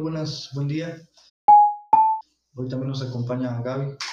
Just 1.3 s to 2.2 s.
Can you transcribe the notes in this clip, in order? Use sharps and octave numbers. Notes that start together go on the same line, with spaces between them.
G#5
A5